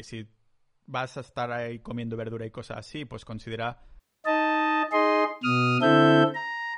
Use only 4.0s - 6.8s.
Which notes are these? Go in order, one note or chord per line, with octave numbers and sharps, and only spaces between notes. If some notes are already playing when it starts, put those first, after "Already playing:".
D#4 D#5 A5
D#4 G#4 D#5 C6
B2 D#6 F6
D3 C4 E4 A4 E5 G6
A#5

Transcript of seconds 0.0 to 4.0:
Si vas a estar ahí comiendo verdura y cosas así, pues considera,